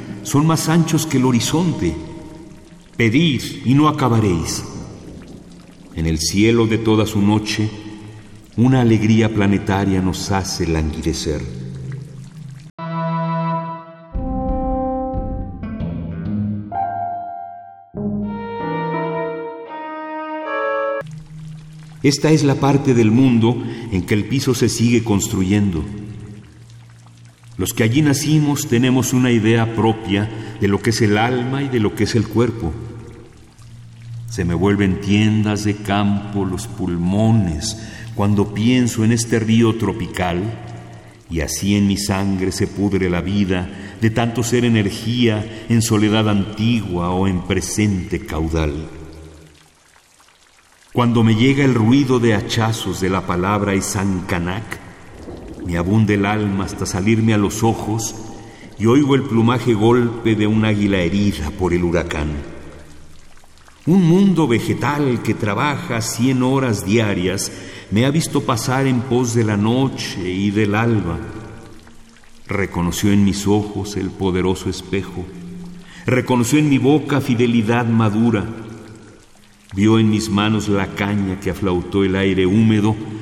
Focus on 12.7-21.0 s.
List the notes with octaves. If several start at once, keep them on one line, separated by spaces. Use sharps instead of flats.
E3
D#2 G3 C4
D4
F#2 G3
A3
E2
G2
G#2
F5 G5
G1 G#2
A#4
E3 D4 B4
E4
D#4
A4 C#5 D5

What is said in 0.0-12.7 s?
son más anchos que el horizonte. Pedid y no acabaréis. En el cielo de toda su noche, una alegría planetaria nos hace languidecer.